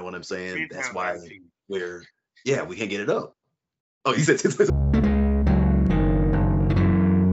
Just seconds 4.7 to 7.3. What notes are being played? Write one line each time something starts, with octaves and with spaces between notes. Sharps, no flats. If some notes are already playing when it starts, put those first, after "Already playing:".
Already playing: C#2
A3
C#2 G#3
C#2 F#3
F#1 D#3
F#1
D#3
F#2 E3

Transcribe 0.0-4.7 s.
what I'm saying? That's why we're yeah, we can't get it up. Oh, you said ten times